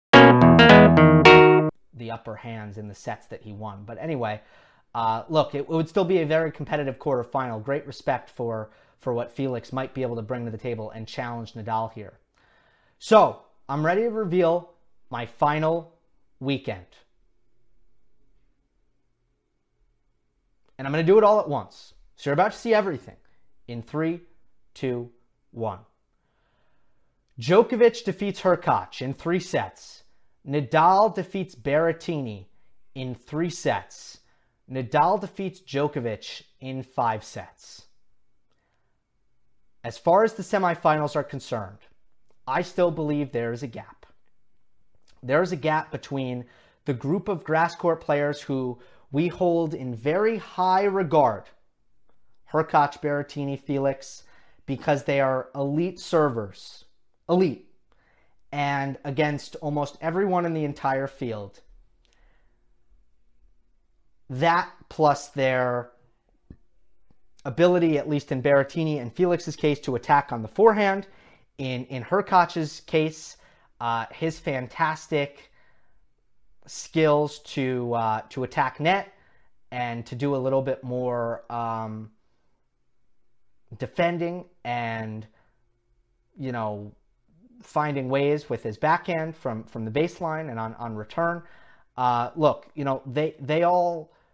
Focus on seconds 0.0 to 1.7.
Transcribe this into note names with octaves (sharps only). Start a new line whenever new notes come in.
B2 A#3 C#4
E2
A#3
E2 G#3 B3
D#3
D#3 F#4 A#4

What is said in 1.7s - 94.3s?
the upper hands in the sets that he won. But anyway, uh, look, it, it, would still be a very competitive quarterfinal. Great respect for for what Felix might be able to bring to the table and challenge Nadal here. So I'm ready to reveal my final weekend. And I'm going to do it all at once. So you're about to see everything in three, two, one. Djokovic defeats Hurkacz in three sets. Nadal defeats Berrettini in three sets. Nadal defeats Djokovic in five sets. As far as the semifinals are concerned, I still believe there is a gap. There is a gap between the group of grass court players who we hold in very high regard Hurkacz, Berrettini, Felix, because they are elite servers. Elite. And against almost everyone in the entire field. That plus their ability, at least in Berrettini and Felix's case, to attack on the forehand. In in Hurkacz's case, uh, his fantastic skills to uh, to attack net and to do a little bit more um, defending and you know finding ways with his backhand from from the baseline and on on return. Uh, look, you know they they all